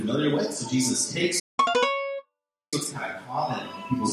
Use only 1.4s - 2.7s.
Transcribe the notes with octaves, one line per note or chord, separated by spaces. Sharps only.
C#6
F5
B4
C#5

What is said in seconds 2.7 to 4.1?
what's kind of common in people's